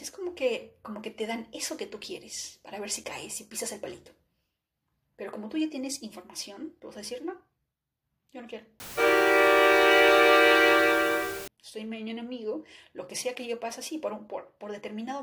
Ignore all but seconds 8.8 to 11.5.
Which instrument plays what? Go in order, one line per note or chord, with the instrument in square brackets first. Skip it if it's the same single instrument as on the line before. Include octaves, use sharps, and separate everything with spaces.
[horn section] E4 F#4 G4 A#4 D5